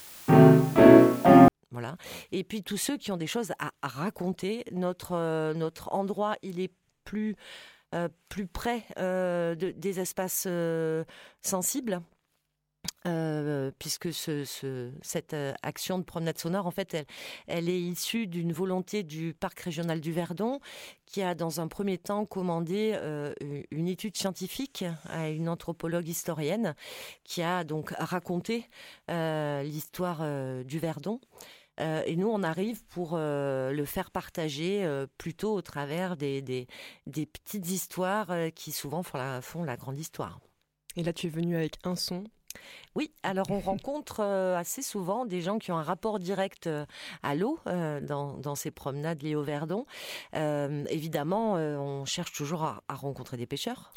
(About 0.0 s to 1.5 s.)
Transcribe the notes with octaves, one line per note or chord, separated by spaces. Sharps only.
C3 D#3 F#3 A3
B2 F#3 A3 C#4 E4
C3 F3 G#3 C#4 F4